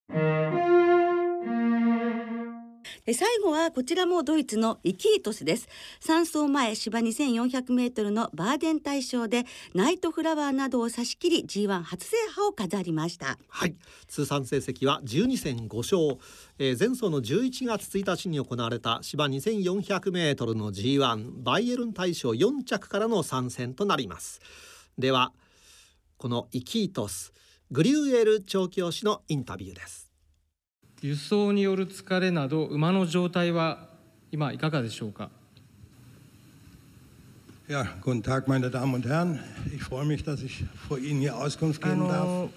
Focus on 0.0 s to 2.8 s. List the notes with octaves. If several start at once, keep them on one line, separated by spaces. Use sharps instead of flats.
D#3
F4
A#3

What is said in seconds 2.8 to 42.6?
で最後はこちらもドイツのイキートスです。3走前芝2400メートルのバーデン大賞で ナイトフラワーなどを差し切り G1 初制覇を飾りました。はい。通算成績は12戦5勝。えー、前走の11月1日に行われた芝2400メートルの G1 バイエルン大賞4着からの参戦となります。ではこのイキートスグリューエル調教師のインタビューです。輸送による疲れなど馬の状態は今いかがでしょうか？Ja, guten Tag, meine Damen und Herren. Ich freue mich, dass ich vor Ihnen hier Auskunft geben darf.